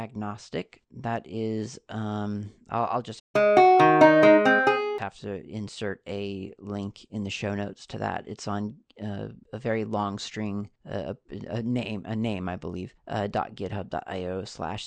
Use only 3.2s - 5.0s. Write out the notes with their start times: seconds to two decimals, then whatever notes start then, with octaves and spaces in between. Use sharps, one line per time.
3.35 G#3
3.57 F#4
3.79 D#3
4.01 D#4
4.23 G#3
4.45 C4
4.67 G#4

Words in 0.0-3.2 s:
agnostic. That is, um, I'll, I'll, just